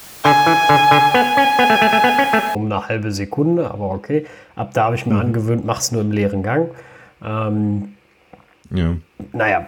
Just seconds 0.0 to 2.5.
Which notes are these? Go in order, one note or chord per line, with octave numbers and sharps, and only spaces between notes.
D3 G#5
E3
D3
D3
B3 G#5
C#4
B3
A3
A3
A3
B3
C#4
A3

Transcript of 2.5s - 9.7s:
um eine halbe Sekunde. Aber okay, ab da habe ich mir mhm. angewöhnt, mach es nur im leeren Gang. Ähm, ja. Naja,